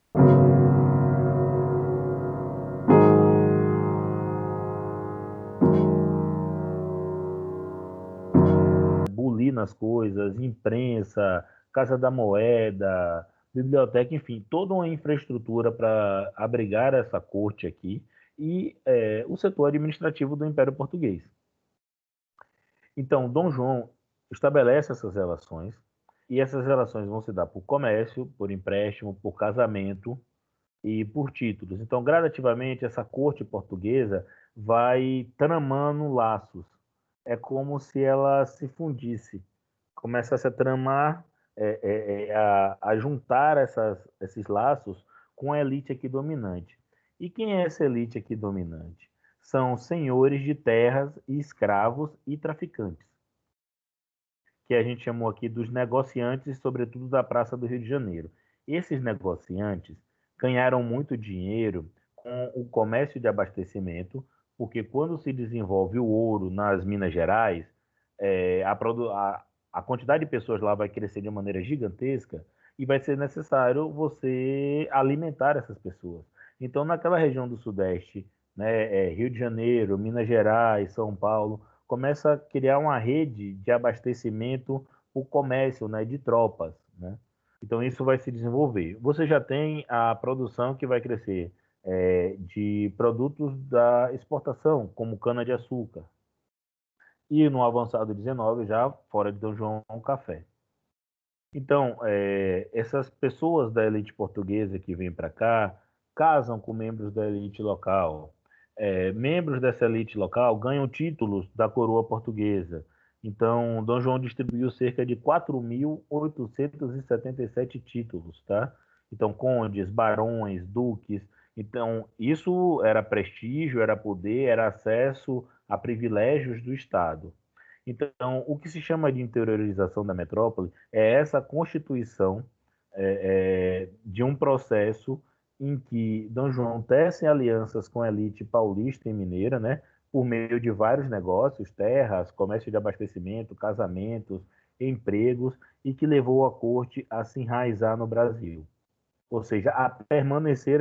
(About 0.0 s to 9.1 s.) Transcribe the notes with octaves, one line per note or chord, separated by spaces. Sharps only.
G#1 F#2 C#3 B3
G#2 D#3 F#3 D#4 G#4
F#2 D#3 G#3
F#1 F#2 D#3